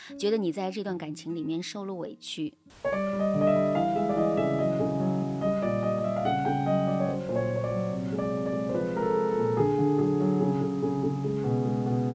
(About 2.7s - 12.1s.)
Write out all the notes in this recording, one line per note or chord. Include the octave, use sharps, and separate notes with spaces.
C#5
G3 D5
G3
D#5
D3
D#5
E5
G3
E3 F5
G#3 E5
D5
E3 D#5
C#3 E5
F#3 D#5
C#3
F#3
F#3
G3 D#5
A#2 D5
G3 D#5
D#5
G3 E5
F5
C#3 F#5
C#3 G5
F#3 D#5
F#3 D5
C#5
F#3 C5
A#2 C5
C#5
A#2
C#5
D5
F#3
C3
G#3
D5
C3
D5
G#3
C5
F3 B4
G#3 A#4
A4
G#3
A4
A#2
D3 G#4
D3
F#3 G#4
F#3
C#3
C#3
C#3
C#3
G#3
B2
G#3
B2